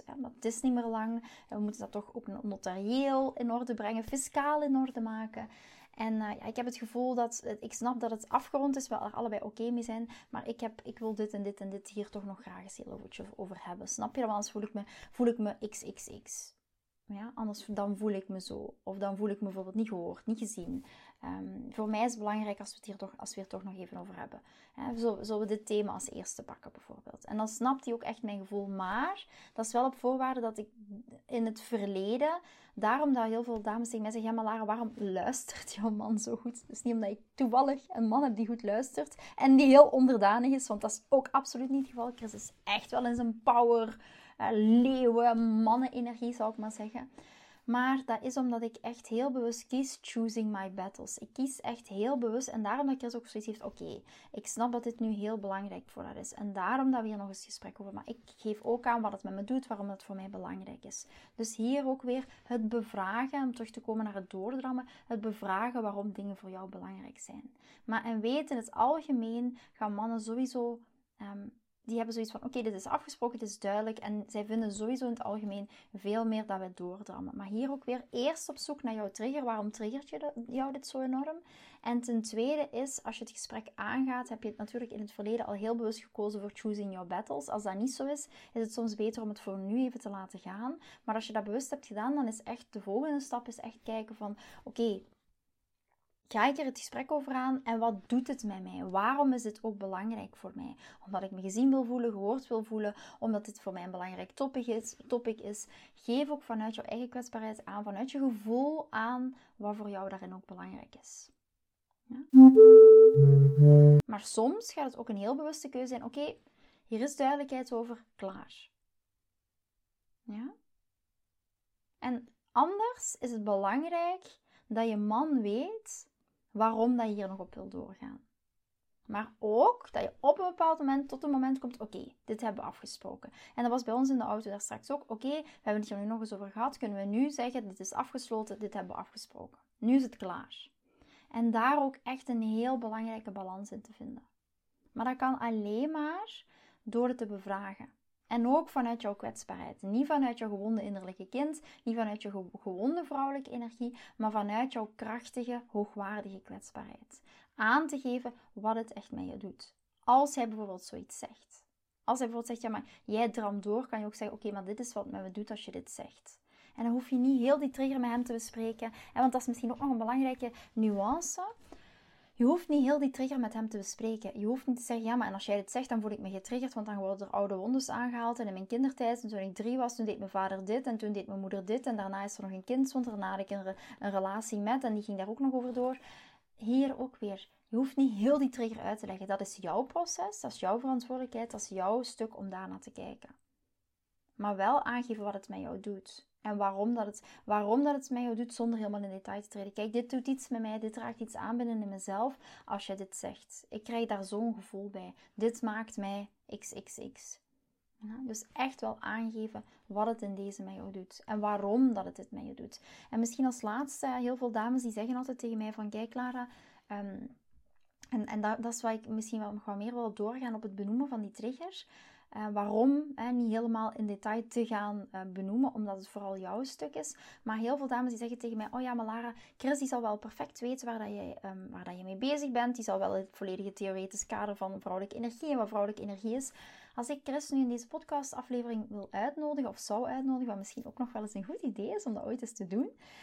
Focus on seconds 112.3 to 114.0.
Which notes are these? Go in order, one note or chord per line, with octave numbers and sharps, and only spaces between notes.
C4
A4
C#3
D3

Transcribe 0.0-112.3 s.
Ja, het is niet meer lang. We moeten dat toch ook notarieel in orde brengen, fiscaal in orde maken. En uh, ja, ik heb het gevoel dat, ik snap dat het afgerond is, we er allebei oké mee zijn, maar ik, heb, ik wil dit en dit en dit hier toch nog graag eens heel over hebben. Snap je? Want anders voel ik me, voel ik me xxx. Ja, anders dan voel ik me zo. Of dan voel ik me bijvoorbeeld niet gehoord, niet gezien. Ehm, voor mij is het belangrijk als we het hier toch, als we het toch nog even over hebben. Hè, zullen we dit thema als eerste pakken bijvoorbeeld. En dan snapt hij ook echt mijn gevoel. Maar dat is wel op voorwaarde dat ik in het verleden... Daarom dat heel veel dames tegen mij zeggen... Ja, maar Lara, waarom luistert jouw man zo goed? Dus niet omdat ik toevallig een man heb die goed luistert. En die heel onderdanig is. Want dat is ook absoluut niet het geval. Chris is echt wel in zijn power leeuwen, mannenenergie zou ik maar zeggen. Maar dat is omdat ik echt heel bewust kies choosing my battles. Ik kies echt heel bewust en daarom dat er ook zoiets heeft, oké, ik snap dat dit nu heel belangrijk voor haar is. En daarom dat we hier nog eens gesprek over. Maar ik geef ook aan wat het met me doet, waarom het voor mij belangrijk is. Dus hier ook weer het bevragen, om terug te komen naar het doordrammen, het bevragen waarom dingen voor jou belangrijk zijn. Maar en weet in het algemeen gaan mannen sowieso ehm, die hebben zoiets van: oké, dit is afgesproken, dit is duidelijk. En zij vinden sowieso in het algemeen veel meer dat we doordrammen. Maar hier ook weer eerst op zoek naar jouw trigger. Waarom triggert je jou dit zo enorm? En ten tweede is, als je het gesprek aangaat, heb je het natuurlijk in het verleden al heel bewust gekozen voor choosing your battles. Als dat niet zo is, is het soms beter om het voor nu even te laten gaan. Maar als je dat bewust hebt gedaan, dan is echt de volgende stap is echt kijken van: oké, ga ik er het gesprek over aan en wat doet het met mij? Waarom is dit ook belangrijk voor mij? Omdat ik me gezien wil voelen, gehoord wil voelen, omdat dit voor mij een belangrijk topic is. Topic is. Geef ook vanuit jouw eigen kwetsbaarheid aan, vanuit je gevoel aan wat voor jou daarin ook belangrijk is. Ja?